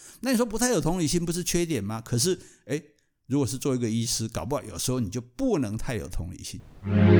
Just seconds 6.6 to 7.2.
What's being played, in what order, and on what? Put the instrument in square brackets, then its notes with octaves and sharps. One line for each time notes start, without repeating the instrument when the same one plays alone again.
[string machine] G2 F3 G#3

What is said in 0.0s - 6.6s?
那你说不太有同理心不是缺点吗？可是，诶如果是做一个医师，搞不好有时候你就不能太有同理心。